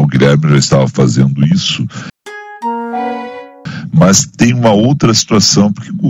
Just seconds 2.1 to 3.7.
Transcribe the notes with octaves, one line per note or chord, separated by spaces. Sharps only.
G#4 G#5
A#3 A#5
C#4 B4 F#5 G#5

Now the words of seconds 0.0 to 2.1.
o Guilherme já estava fazendo isso,